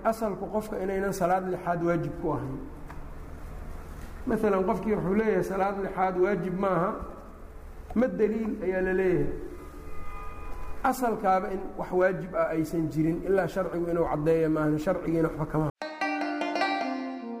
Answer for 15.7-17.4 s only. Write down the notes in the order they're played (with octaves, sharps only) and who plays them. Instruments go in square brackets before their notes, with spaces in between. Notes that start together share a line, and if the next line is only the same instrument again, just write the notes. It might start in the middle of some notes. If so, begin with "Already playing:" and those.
[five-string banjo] D#4
[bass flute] D4 [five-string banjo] G4
[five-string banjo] F4
F4
F4
G4
[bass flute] C4 [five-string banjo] F4
[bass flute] A#3